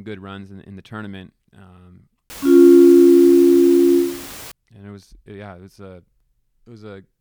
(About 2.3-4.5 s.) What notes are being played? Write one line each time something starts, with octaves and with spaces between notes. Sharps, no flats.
C#4 F4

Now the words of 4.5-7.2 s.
and it was yeah, it was a it was a